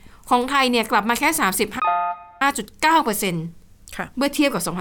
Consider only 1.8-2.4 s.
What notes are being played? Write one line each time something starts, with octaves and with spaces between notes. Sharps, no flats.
F5 A5 D#6